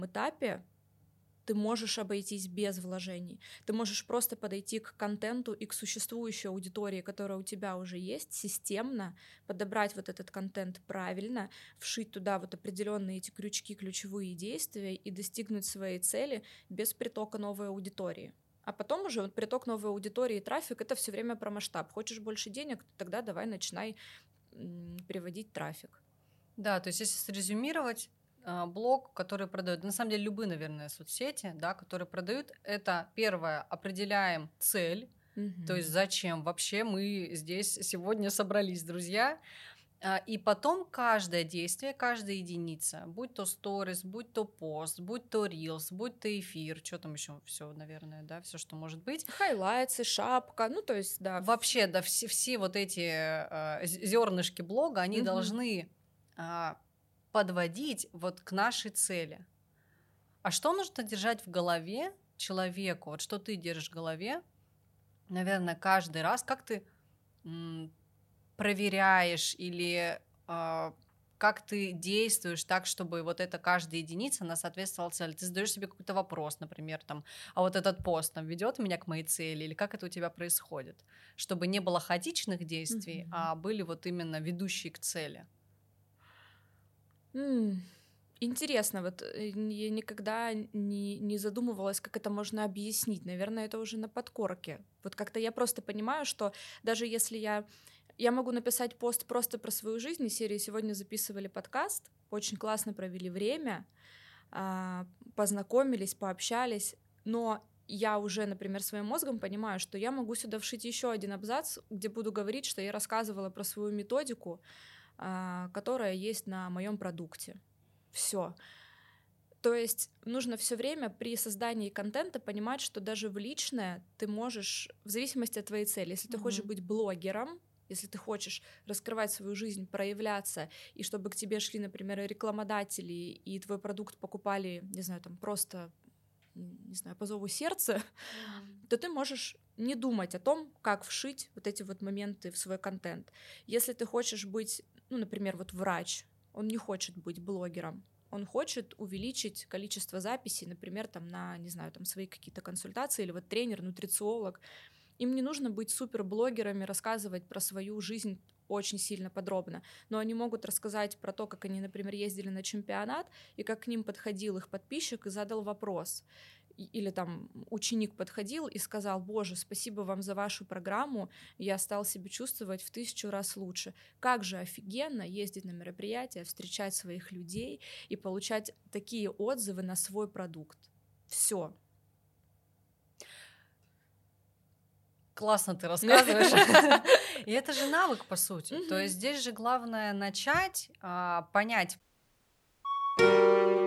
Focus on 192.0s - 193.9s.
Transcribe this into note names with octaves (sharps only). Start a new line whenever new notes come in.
C#6
G3 F#4 A#4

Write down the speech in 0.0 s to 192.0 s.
этапе ты можешь обойтись без вложений. Ты можешь просто подойти к контенту и к существующей аудитории, которая у тебя уже есть, системно подобрать вот этот контент правильно, вшить туда вот определенные эти крючки, ключевые действия и достигнуть своей цели без притока новой аудитории. А потом уже вот приток новой аудитории и трафик— это все время про масштаб. Хочешь больше денег, тогда давай начинай приводить трафик. Да, то есть если срезюмировать, блог, который продают, на самом деле любые, наверное, соцсети, да, которые продают, это первое, определяем цель, mm то есть зачем вообще мы здесь сегодня собрались, друзья, а, и потом каждое действие, каждая единица, будь то сторис, будь то пост, будь то рилс, будь то эфир, что там еще все, наверное, да, все, что может быть. Хайлайтсы, шапка, ну то есть, да. Вообще, да, все, все вот эти э, зернышки блога, они угу. должны э, подводить вот к нашей цели. А что нужно держать в голове человеку? Вот что ты держишь в голове, наверное, каждый раз, как ты проверяешь или э, как ты действуешь так, чтобы вот эта каждая единица, она соответствовала цели. Ты задаешь себе какой-то вопрос, например, там, а вот этот пост там ведет меня к моей цели, или как это у тебя происходит? Чтобы не было хаотичных действий, mm-hmm. а были вот именно ведущие к цели. Mm. Интересно, вот э, я никогда не, не задумывалась, как это можно объяснить. Наверное, это уже на подкорке. Вот как-то я просто понимаю, что даже если я я могу написать пост просто про свою жизнь. И серии сегодня записывали подкаст, очень классно провели время, а, познакомились, пообщались, но я уже, например, своим мозгом понимаю, что я могу сюда вшить еще один абзац, где буду говорить, что я рассказывала про свою методику, которая есть на моем продукте. Все. То есть нужно все время при создании контента понимать, что даже в личное ты можешь, в зависимости от твоей цели, если ты mm-hmm. хочешь быть блогером, если ты хочешь раскрывать свою жизнь, проявляться, и чтобы к тебе шли, например, рекламодатели, и твой продукт покупали, не знаю, там просто не знаю, по зову сердца, mm-hmm. то ты можешь не думать о том, как вшить вот эти вот моменты в свой контент. Если ты хочешь быть, ну, например, вот врач, он не хочет быть блогером, он хочет увеличить количество записей, например, там на, не знаю, там свои какие-то консультации, или вот тренер, нутрициолог, им не нужно быть суперблогерами, рассказывать про свою жизнь очень сильно подробно, но они могут рассказать про то, как они, например, ездили на чемпионат, и как к ним подходил их подписчик и задал вопрос. Или там ученик подходил и сказал, боже, спасибо вам за вашу программу, я стал себя чувствовать в тысячу раз лучше. Как же офигенно ездить на мероприятия, встречать своих людей и получать такие отзывы на свой продукт. Все, классно ты рассказываешь. И это же навык, по сути. То есть здесь же главное начать, а, понять